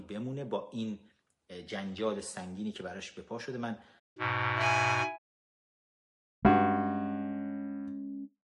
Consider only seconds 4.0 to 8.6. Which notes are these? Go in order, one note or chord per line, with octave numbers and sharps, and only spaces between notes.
G#2 B2
E4 G#5
G2 G#3 C#4 F#4